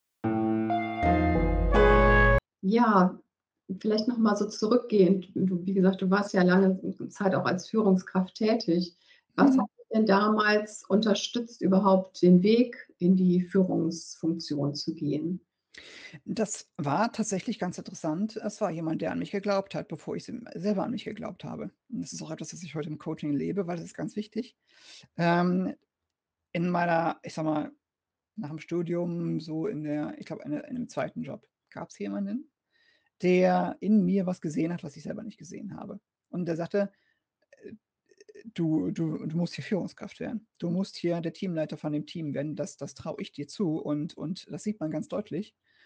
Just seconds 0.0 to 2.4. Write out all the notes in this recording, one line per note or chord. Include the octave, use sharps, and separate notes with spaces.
A2
F5
E2 F3 D#4
G1 E3
A#2 G#3 G#4 B4 C#5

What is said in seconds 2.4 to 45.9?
ja, vielleicht nochmal so zurückgehend, du, wie gesagt, du warst ja lange Zeit auch als Führungskraft tätig. Was mhm. hat dich denn damals unterstützt, überhaupt den Weg in die Führungsfunktion zu gehen? Das war tatsächlich ganz interessant. Es war jemand, der an mich geglaubt hat, bevor ich selber an mich geglaubt habe. Und das ist auch etwas, das ich heute im Coaching lebe, weil das ist ganz wichtig. Ähm, in meiner, ich sag mal, nach dem Studium, so in der, ich glaube, in, in einem zweiten Job, gab es jemanden, der in mir was gesehen hat, was ich selber nicht gesehen habe. Und der sagte, äh, du, du, du musst hier Führungskraft werden. Du musst hier der Teamleiter von dem Team werden. Das, das traue ich dir zu und, und das sieht man ganz deutlich.